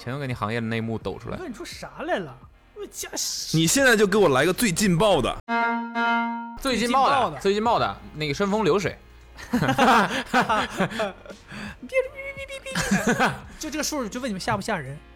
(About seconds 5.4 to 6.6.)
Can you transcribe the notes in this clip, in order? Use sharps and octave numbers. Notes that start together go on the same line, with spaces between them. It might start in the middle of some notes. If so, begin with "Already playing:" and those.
A#3
A#3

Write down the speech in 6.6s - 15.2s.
最劲爆的，最劲爆的。那个顺风流水，哈哈哈就这个数，就问你们吓不吓人？